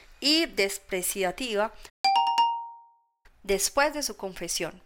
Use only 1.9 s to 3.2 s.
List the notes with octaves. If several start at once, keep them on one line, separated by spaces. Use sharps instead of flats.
G5
A#5
A#5
A#5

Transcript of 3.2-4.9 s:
después de su confesión.